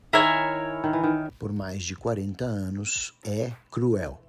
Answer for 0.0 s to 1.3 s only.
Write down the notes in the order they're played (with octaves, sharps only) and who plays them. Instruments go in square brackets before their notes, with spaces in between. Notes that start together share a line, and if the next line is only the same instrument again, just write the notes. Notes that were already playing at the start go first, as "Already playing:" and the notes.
[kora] D#3 [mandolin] E4 A#4 C#5 G#5
[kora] D#3
E3
D#3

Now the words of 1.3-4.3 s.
por mais de 40 anos é cruel.